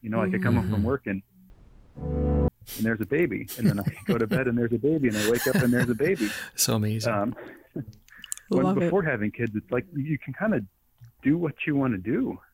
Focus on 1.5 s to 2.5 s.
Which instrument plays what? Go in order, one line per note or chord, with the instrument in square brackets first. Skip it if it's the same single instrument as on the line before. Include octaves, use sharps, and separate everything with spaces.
[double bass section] D2 D3 F3 B3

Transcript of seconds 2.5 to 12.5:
and there's a baby, and then I go to bed and there's a baby, and I wake up and there's a baby. So amazing. Um, when, before it. having kids, it's like you can kind of do what you want to do.